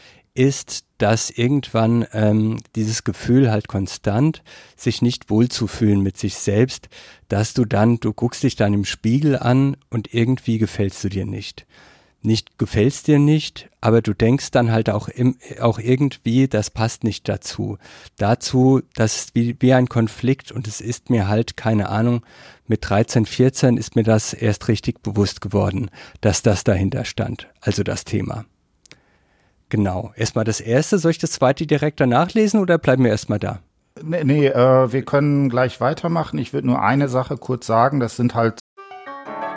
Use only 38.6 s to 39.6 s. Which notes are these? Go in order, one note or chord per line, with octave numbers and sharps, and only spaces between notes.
G4
F#5
C#4 C#6 G6 A#6
A2 D3 G#3 A3
F#3 A4 C#5 D5 E5 F#5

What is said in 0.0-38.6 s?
ist, dass irgendwann ähm, dieses Gefühl halt konstant, sich nicht wohlzufühlen mit sich selbst, dass du dann, du guckst dich dann im Spiegel an und irgendwie gefällst du dir nicht nicht gefällst dir nicht, aber du denkst dann halt auch, im, auch irgendwie, das passt nicht dazu. Dazu, das ist wie, wie ein Konflikt und es ist mir halt, keine Ahnung, mit 13, 14 ist mir das erst richtig bewusst geworden, dass das dahinter stand, also das Thema. Genau. Erstmal das erste, soll ich das zweite direkt danach lesen oder bleiben wir erstmal da? Nee, nee äh, wir können gleich weitermachen. Ich würde nur eine Sache kurz sagen. Das sind halt